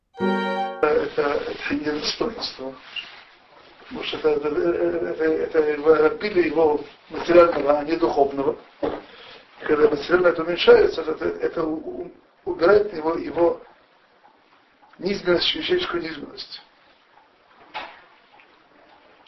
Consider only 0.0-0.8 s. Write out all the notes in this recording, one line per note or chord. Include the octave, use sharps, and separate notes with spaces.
G3 B3 F#4 A4 A#4 C#5 G5